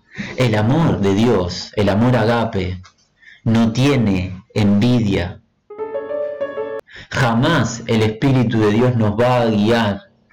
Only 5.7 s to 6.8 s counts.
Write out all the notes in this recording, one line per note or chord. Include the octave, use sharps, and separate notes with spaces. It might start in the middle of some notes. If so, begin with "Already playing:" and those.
Already playing: G#4
A4
C#5
D5
C#5
A4